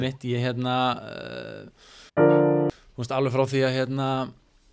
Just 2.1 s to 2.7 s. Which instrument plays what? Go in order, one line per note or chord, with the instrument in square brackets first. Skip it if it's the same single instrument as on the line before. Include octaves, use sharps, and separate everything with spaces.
[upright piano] D3 F3 A#4 D5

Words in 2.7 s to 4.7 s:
þú veist, alveg frá því að hérna